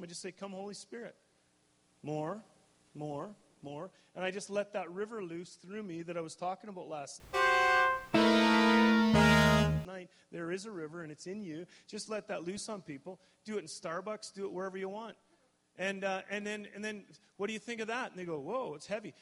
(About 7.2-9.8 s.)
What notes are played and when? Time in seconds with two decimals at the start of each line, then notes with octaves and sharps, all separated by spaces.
7.34 F#4 G4 C5 F#5
8.14 A3 A#3 D#4 E4 A#4 B4
9.14 D#2 G#3 A#4